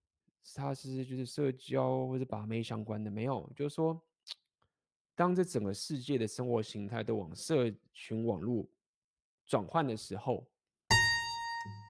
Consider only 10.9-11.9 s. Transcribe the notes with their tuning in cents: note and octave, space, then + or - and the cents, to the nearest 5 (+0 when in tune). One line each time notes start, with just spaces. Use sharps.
A#5 -5